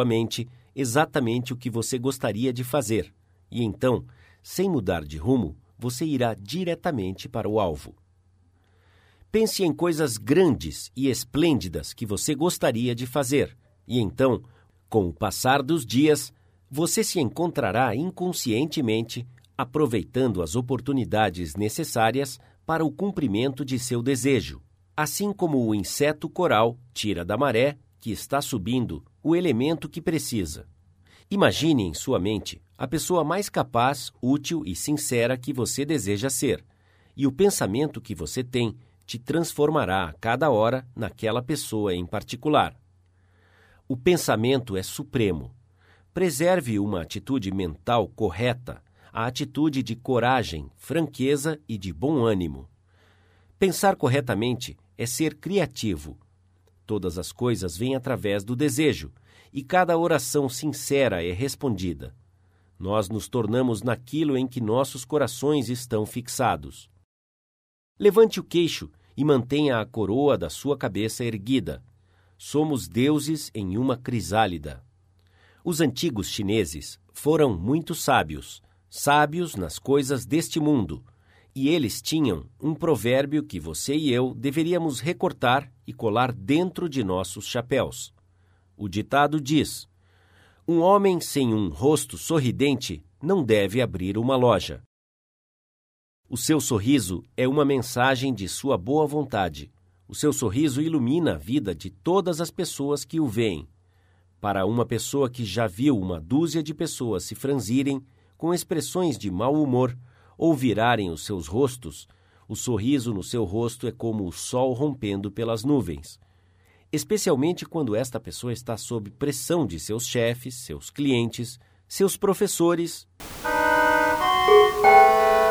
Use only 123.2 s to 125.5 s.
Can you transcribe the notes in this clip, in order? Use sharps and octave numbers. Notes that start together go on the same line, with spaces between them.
D4 D#4 B4
F#4 C6
G#4
A3 B4 G5